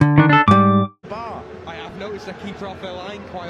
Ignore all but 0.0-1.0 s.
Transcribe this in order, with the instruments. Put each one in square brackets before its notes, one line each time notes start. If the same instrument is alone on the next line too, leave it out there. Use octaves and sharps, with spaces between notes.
[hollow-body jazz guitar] D3
[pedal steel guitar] D#3 D4
D4 A4
[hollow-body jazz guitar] G#2 G3 [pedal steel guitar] D6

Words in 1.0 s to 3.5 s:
bar. I have noticed that keeper off their line quite